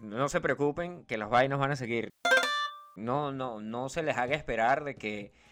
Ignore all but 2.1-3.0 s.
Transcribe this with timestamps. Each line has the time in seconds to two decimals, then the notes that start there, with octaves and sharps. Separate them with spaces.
2.25 F5
2.31 C5
2.37 F5
2.43 D5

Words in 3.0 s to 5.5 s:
No, no, no se les haga esperar de que